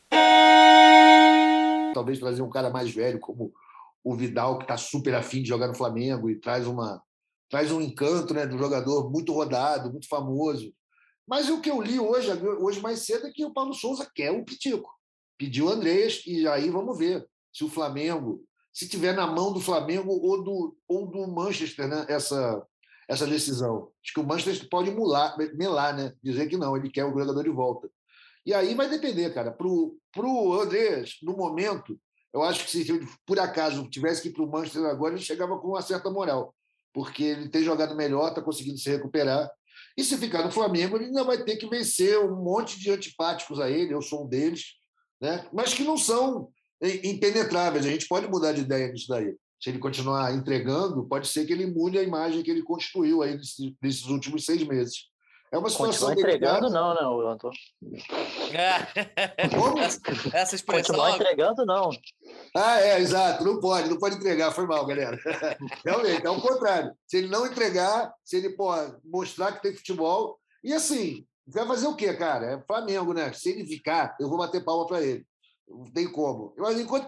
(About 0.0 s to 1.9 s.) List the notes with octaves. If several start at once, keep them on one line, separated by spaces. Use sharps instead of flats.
D#4 F#5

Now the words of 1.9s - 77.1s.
talvez trazer um cara mais velho, como o Vidal, que está super afim de jogar no Flamengo e traz uma traz um encanto né, do jogador muito rodado, muito famoso. Mas o que eu li hoje, hoje mais cedo é que o Paulo Souza quer o Pitico. Pediu o Andrés e aí vamos ver se o Flamengo, se tiver na mão do Flamengo ou do, ou do Manchester né, essa, essa decisão. Acho que o Manchester pode mular, melar, né? dizer que não, ele quer o jogador de volta. E aí vai depender, cara. Para o Andrés, no momento, eu acho que se ele, por acaso tivesse que ir para o Manchester agora, ele chegava com uma certa moral, porque ele tem jogado melhor, está conseguindo se recuperar. E se ficar no Flamengo, ele ainda vai ter que vencer um monte de antipáticos a ele, eu sou um deles, né? mas que não são impenetráveis. A gente pode mudar de ideia nisso daí se ele continuar entregando, pode ser que ele mude a imagem que ele constituiu aí nesses, nesses últimos seis meses. É uma situação. Continua entregando, não, não, Antônio. É. Essa expressão. Continuar entregando, não. Ah, é, exato. Não pode, não pode entregar. Foi mal, galera. Realmente, é o contrário. Se ele não entregar, se ele pô, mostrar que tem futebol. E assim, vai fazer o quê, cara? É Flamengo, né? Se ele ficar, eu vou bater palma para ele. Não tem como. Mas enquanto